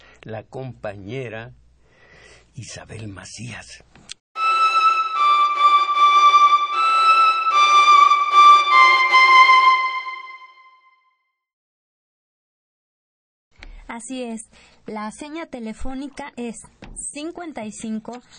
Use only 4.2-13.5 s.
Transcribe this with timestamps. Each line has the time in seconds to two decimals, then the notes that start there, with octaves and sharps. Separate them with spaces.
4.38 E6
5.17 D6
5.56 D6
5.96 D6
6.74 E6
7.53 D6
8.32 D6
8.72 C6
9.11 C6